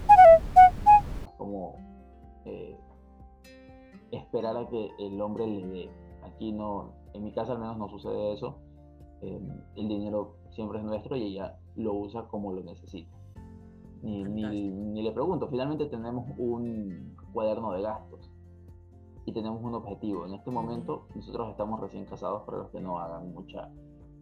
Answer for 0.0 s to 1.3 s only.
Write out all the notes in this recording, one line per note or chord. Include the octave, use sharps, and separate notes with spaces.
G#5
F#5
E5
F#5
G#5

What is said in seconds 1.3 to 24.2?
Es como eh, esperar a que el hombre le dé. Aquí no, en mi casa al menos no sucede eso. Eh, el dinero siempre es nuestro y ella lo usa como lo necesita ni, ni, le pregunto. Finalmente tenemos un cuaderno de gastos y tenemos un objetivo. En este momento nosotros estamos recién casados para los que no hagan mucha,